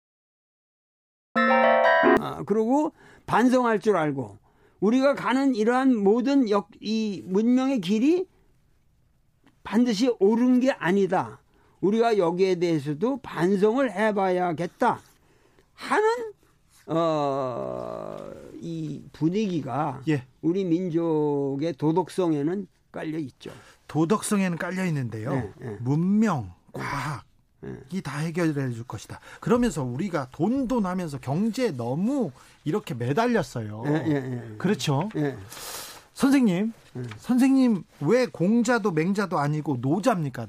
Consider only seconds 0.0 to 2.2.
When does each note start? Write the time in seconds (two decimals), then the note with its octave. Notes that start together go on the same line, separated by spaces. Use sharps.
1.36 A#3 C5 E6 A6 A#6 C7
1.48 C5 C#5 G5 A#5
1.63 D5 E5 F5 C#6
1.84 E5 F#5 B5 G6 G#6 A#6
2.03 B3 C#4 F4 F#4 G#4